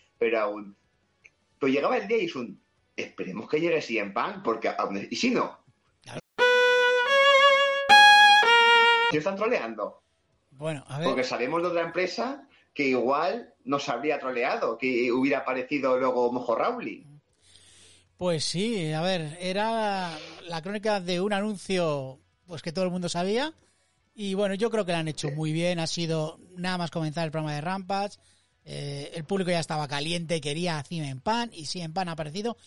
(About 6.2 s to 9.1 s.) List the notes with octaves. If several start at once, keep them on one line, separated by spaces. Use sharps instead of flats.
B4
C#5
G#5
A#4